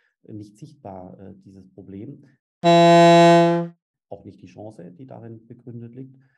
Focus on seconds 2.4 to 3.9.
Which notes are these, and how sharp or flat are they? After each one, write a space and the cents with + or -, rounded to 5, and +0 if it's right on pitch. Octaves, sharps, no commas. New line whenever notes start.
F3 -45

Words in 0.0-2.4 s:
nicht sichtbar, äh, dieses Problem.